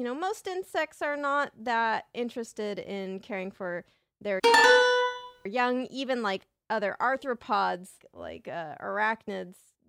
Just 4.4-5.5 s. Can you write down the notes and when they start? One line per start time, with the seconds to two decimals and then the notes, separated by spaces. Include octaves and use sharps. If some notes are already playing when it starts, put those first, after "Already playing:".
4.44 A#4
4.54 A5
4.64 B4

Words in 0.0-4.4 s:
know, most insects are not that interested in caring for their